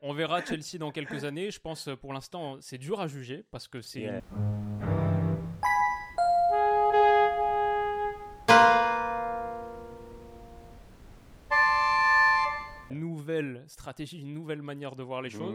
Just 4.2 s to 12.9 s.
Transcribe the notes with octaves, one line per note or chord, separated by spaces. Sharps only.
G#2
C#2 G2 D#3 E3 G3
G#5 B5 B6
F5
G#4
G#4
G#4
A#3 F4 B4
D5 A5 C6